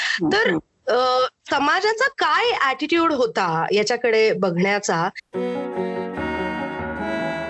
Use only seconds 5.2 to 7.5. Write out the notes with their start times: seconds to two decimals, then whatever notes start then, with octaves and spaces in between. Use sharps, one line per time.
5.34 F#3 B3
5.55 C#4
5.76 F#3 A#3
5.96 F#3
6.16 D#2 D#4
6.38 F#3
6.59 C#4
6.79 D#2
6.99 G#3 E4
7.20 E3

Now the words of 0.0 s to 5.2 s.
तर समाजाचा काय ऍटिट्यूड होता याच्याकडे बघण्याचा